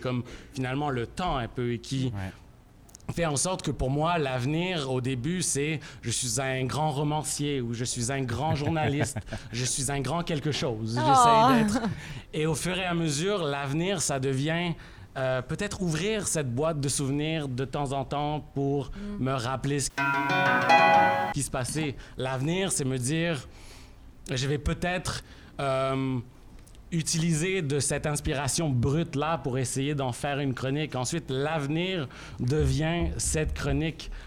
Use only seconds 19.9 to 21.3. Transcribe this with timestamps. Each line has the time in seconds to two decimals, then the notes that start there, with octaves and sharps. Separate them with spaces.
19.98 C#3
20.14 C#3
20.29 F#3
20.46 B2
20.61 B2
20.69 E5 G#5
20.78 F#3
20.94 G#2